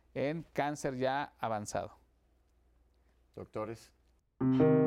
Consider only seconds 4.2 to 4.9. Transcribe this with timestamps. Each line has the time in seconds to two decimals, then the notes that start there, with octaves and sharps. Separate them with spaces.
4.41 C3
4.60 D#3